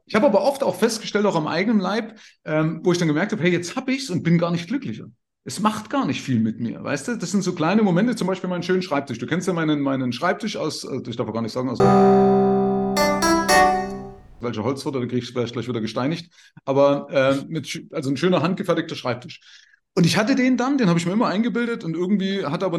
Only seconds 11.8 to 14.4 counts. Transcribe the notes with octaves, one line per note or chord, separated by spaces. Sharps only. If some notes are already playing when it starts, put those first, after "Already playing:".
Already playing: C3 G3 B3
D4
E4
D4 F#4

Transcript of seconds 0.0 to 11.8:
Ich habe aber oft auch festgestellt, auch am eigenen Leib, ähm, wo ich dann gemerkt habe, hey, jetzt habe ich's und bin gar nicht glücklicher. Es macht gar nicht viel mit mir, weißt du? Das sind so kleine Momente, zum Beispiel meinen schönen Schreibtisch. Du kennst ja meinen, meinen Schreibtisch aus, also ich darf auch gar nicht sagen, aus